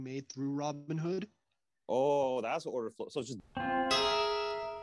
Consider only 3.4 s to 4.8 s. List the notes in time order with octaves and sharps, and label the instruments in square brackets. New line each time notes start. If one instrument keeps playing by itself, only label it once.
[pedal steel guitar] C4 F4
[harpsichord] G#4 [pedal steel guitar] A#4 E5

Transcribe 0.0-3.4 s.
made through Robinhood. Oh, that's what order flow. So it's just